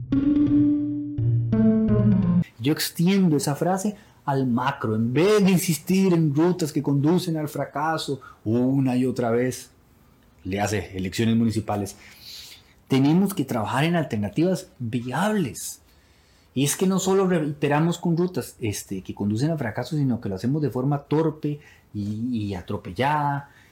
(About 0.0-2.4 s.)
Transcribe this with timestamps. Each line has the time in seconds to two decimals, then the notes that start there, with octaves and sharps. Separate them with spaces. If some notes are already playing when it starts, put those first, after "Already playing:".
Already playing: B2
0.12 C#4
0.23 D4
0.36 D4
0.46 B2 D4
1.18 A#2
1.52 A3
1.88 A#2 G#3
1.99 G3
2.12 F#3
2.22 F3